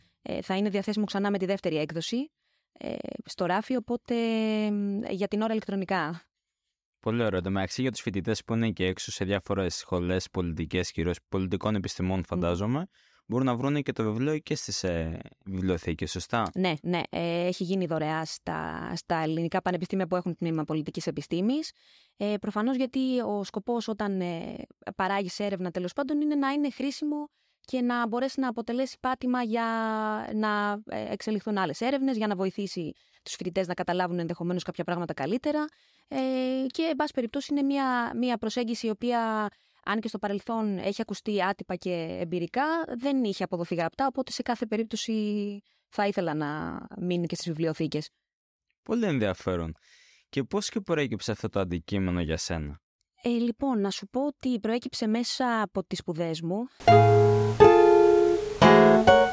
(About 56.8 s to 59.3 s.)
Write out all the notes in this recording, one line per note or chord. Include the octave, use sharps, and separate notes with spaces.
A2 G#4 F5
F4 G#4 A4 A5
E3 G#3 A3 F#4 G#4 C5
A#4 C#5 F#5